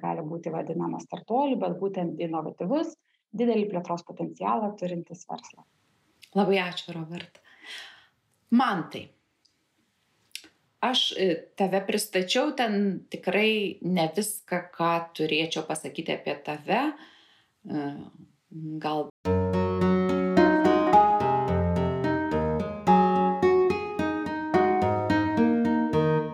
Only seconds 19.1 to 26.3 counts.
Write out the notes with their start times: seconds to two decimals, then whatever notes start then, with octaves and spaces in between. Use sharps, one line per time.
19.25 F#2
19.53 F#3
19.81 F#3
20.09 C#4
20.37 D#4 F4
20.64 G#3 F#4
20.87 F#4
20.93 G#3 G#4
21.20 C3
21.48 F2
21.76 C3
22.04 D#4
22.31 D#2
22.60 G#3
22.87 F#3 G#4
23.16 C#4
23.42 F#4
23.70 G#4
23.99 D#4
24.26 D#4
24.54 G#3 F#4
24.82 G#2
25.10 D#4
25.37 A#3
25.65 D#4
25.93 D#3